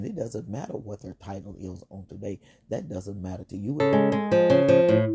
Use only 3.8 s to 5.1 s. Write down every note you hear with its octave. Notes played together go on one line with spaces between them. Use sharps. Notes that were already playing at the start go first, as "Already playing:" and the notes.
Already playing: C#3 A4
G#3
G#3
F3
C#3
F3
A2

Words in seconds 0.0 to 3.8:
it doesn't matter what their title is on today. That doesn't matter to you.